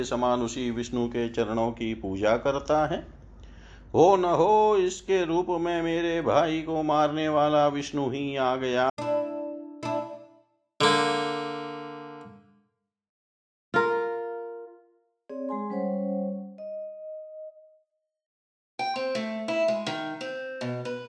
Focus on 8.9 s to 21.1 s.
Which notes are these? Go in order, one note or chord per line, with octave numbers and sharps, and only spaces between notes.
D4 E4
D4 E4
D3 A#3
F4 A#4
C4 G#4 C#5 D5
G#3 G#4 G#5 C6
G3 C#4 C5 C#5 F#5
D#5
G5
C4
A3
E4
G#3
D#3
C4
B2
B4